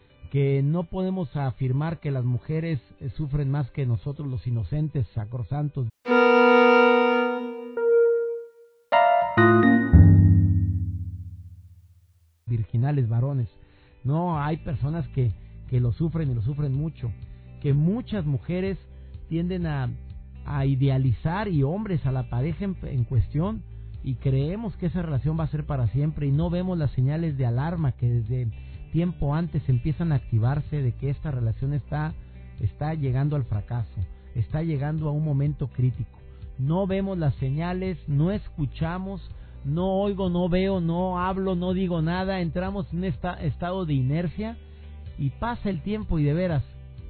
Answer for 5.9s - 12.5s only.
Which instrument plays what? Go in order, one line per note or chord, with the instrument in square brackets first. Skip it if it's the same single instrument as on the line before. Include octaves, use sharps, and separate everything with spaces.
[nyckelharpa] B3 A#4
[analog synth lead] A#4
[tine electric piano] D5 E5 F5 A#5 B5
A2 F4 D#6 F#6 A#6
A#3 C#4 A#6
[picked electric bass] E2 G2